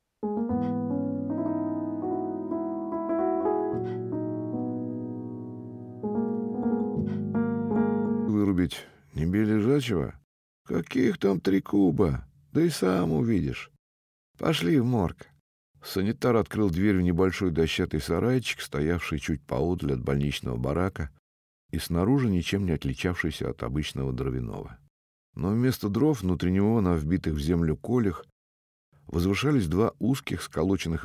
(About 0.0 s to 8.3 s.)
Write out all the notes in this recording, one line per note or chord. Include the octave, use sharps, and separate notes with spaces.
G#3
A#3
G#2 E3 B3
C#4
D#4
E4
D#4
F#4
E4
E4
E4
E4
F#4
F#4
G#4
A#2 F#3 F#4
D#4
B3
G#3
A#3
B3
A#3
G#3
A#3
G#2 D#3 F#3 A#3
A#3
G#3
A#3
A#3